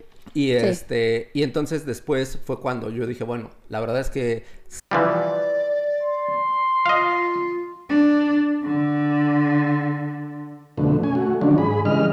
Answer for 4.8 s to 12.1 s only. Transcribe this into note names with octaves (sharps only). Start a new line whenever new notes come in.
E3 F3 G3 D5
C6
F4 D#5 F5
D4
D3
F2 B2 D3 A3
C#4 G#5
A3 F#4
D3 D#3 F3 F#3 C#4 D4
G#2 G#4 B5
C#3 E3 G3 G#3 D#5 F6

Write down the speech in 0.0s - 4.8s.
Y Sí. este, y entonces después fue cuando yo dije, bueno, la verdad es que